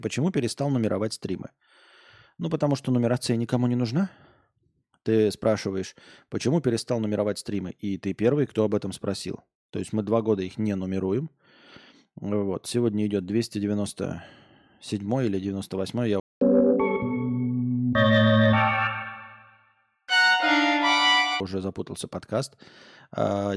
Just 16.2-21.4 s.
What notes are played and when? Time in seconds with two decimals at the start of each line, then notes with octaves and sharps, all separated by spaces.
16.41 G3 B3 C#4
16.79 G3 A4 C#6
17.02 B2
17.95 A2 C#5 D#5 G6 A6 A#6
18.53 G5 A5 C#6 D6 E6 F6
20.09 F#5 A#5 F#6
20.42 D4 D#4 F5
20.83 F#5 B5 D6